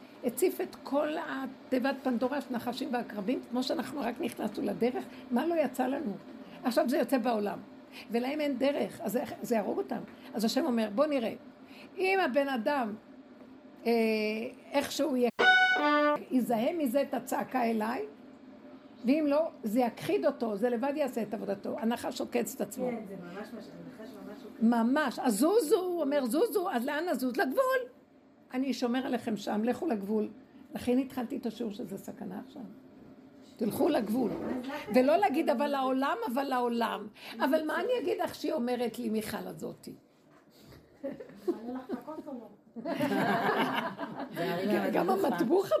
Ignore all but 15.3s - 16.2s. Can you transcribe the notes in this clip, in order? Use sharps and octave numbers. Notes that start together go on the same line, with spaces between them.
F#5
D4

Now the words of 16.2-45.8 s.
יזהה מזה את הצעקה אליי, ואם לא, זה יכחיד אותו, זה לבד יעשה את עבודתו. הנחש עוקץ את עצמו. כן, זה ממש מה שהנחש ממש הוא ממש. אז זוזו, הוא אומר זוזו, אז לאן נזוז? לגבול. אני שומר עליכם שם, לכו לגבול. לכן התחלתי את השיעור שזה סכנה עכשיו. תלכו לגבול. ולא להגיד אבל לעולם, אבל לעולם. אבל מה אני אגיד לך שהיא אומרת לי, מיכל הזאתי? מהמדוכה. גם המטבוחה